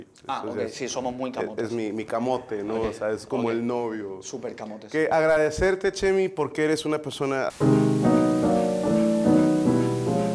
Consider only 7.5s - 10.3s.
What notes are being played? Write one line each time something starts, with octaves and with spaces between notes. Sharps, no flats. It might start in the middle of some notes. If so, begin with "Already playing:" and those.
C3 D#3 G#3
A#2 F#3 B3 D#4
F#3 A#3 D4
E3 A3 D4
D#3 F#3 B3 D#4
B2 G3 B3 E4
F3 G#3 C#4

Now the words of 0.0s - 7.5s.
ellos. Ah, ok. Sí, somos muy camotes. Es, mi, mi, camote, ¿no? O sea, es como el novio. Súper camotes. Que agradecerte, Chemi, porque eres una persona